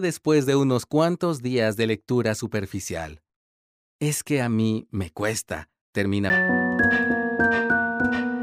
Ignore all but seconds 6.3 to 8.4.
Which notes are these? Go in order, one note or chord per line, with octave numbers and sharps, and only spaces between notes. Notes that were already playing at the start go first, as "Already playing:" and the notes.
Already playing: F#3 A6
B3
A#3 G#6
A#3
A#3 G6
A#3 F#6
B3 F#6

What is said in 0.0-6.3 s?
después de unos cuantos días de lectura superficial. Es que a mí me cuesta, termina